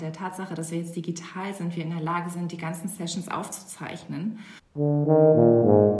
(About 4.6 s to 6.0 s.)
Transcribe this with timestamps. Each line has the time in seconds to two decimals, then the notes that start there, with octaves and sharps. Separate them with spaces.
4.77 D3
5.06 D#3
5.35 A#2
5.64 G#2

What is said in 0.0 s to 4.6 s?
der Tatsache, dass wir jetzt digital sind, wir in der Lage sind, die ganzen Sessions aufzuzeichnen.